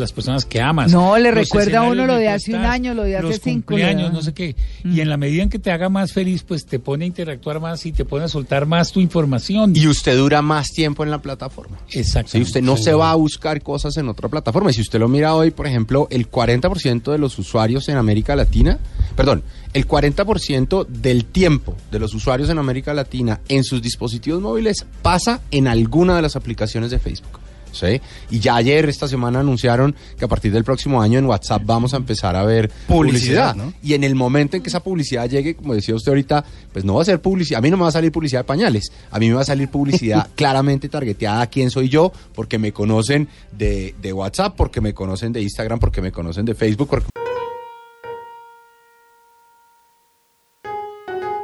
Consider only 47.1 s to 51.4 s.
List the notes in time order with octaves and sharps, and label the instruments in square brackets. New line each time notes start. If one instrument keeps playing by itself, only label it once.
[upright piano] A#4
B4
A#4
A#4
G#4
F#4
G#4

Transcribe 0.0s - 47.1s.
las personas que amas. No, le recuerda a uno lo de hace un año, lo de hace los cinco, da. no sé qué. Y en la medida en que te haga más feliz, pues te pone a interactuar más y te pone a soltar más tu información. Y usted dura más tiempo en la plataforma. Exacto. Si usted no se va a buscar cosas en otra plataforma. Y si usted lo mira hoy, por ejemplo, el 40% de los usuarios en América Latina, perdón, el 40% del tiempo de los usuarios en América Latina en sus dispositivos móviles pasa en alguna de las aplicaciones de Facebook. ¿Sí? Y ya ayer, esta semana, anunciaron que a partir del próximo año en WhatsApp vamos a empezar a ver Publicidad, publicidad. ¿no? Y en el momento en que esa publicidad llegue, como decía usted ahorita, pues no va a ser publicidad. A mí no me va a salir publicidad de pañales. A mí me va a salir publicidad claramente targeteada a quién soy yo, porque me conocen de, de WhatsApp, porque me conocen de Instagram, porque me conocen de Facebook, porque